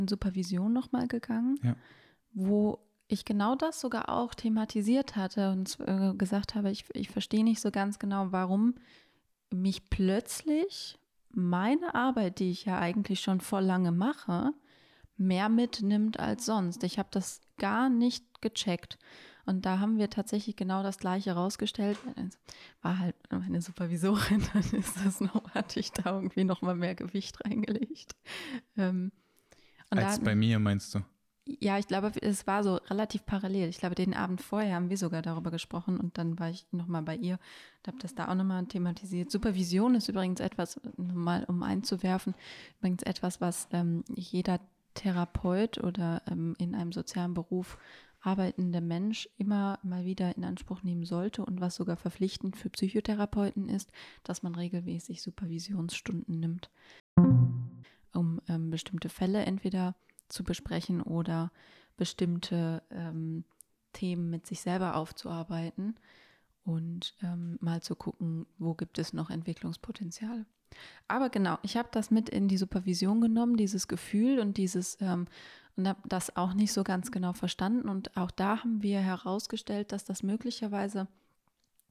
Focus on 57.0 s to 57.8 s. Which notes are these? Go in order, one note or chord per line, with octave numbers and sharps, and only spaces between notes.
F3
C4
B2